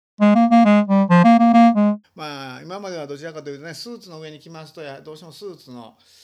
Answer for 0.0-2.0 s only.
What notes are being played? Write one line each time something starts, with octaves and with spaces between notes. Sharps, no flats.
G#3
A#3
A#3
G#3
G3
F3
A#3
A#3
A#3
G#3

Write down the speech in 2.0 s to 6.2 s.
まあ今まではどちらかというとねスーツの上に着ますとどうしてもスーツの